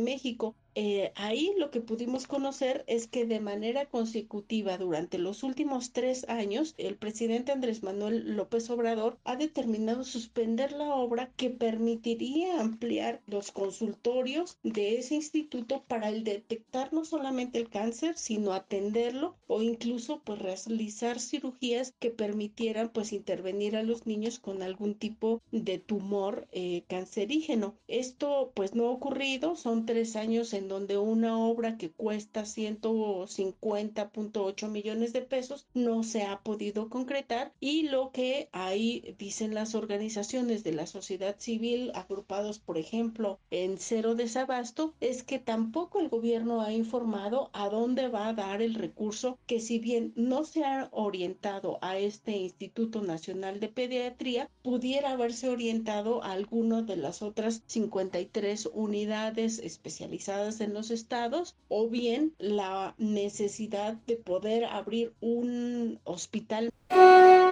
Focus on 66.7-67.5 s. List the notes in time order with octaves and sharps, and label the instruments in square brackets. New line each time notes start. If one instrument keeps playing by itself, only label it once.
[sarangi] F#4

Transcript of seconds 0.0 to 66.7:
México. Eh, ahí lo que pudimos conocer es que de manera consecutiva durante los últimos tres años el presidente Andrés Manuel López Obrador ha determinado suspender la obra que permitiría ampliar los consultorios de ese instituto para el detectar no solamente el cáncer, sino atenderlo o incluso pues realizar cirugías que permitieran pues intervenir a los niños con algún tipo de tumor eh, cancerígeno. Esto pues no ha ocurrido, son tres años en donde una obra que cuesta 150.8 millones de pesos no se ha podido concretar y lo que ahí dicen las organizaciones de la sociedad civil agrupados por ejemplo en Cero Desabasto es que tampoco el gobierno ha informado a dónde va a dar el recurso que si bien no se ha orientado a este Instituto Nacional de Pediatría pudiera haberse orientado a alguno de las otras 53 unidades especializadas en los estados o bien la necesidad de poder abrir un hospital